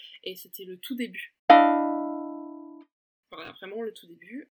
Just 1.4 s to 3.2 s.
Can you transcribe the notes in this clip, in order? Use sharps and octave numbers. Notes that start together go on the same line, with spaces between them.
D4 E4 D#5 F5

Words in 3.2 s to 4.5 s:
Enfin, vraiment le tout début.